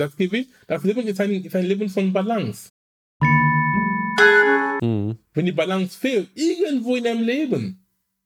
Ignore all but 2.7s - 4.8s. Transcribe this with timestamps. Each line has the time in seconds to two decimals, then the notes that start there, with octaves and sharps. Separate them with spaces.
3.21 D3 D#3 A#3 B5 A6 C#7
3.73 F3 G3 A3
4.18 G#4 A5 E6 F#6 A6
4.45 C#4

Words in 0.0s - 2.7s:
Das Gewicht, das Leben ist ein, ist ein Leben von Balance.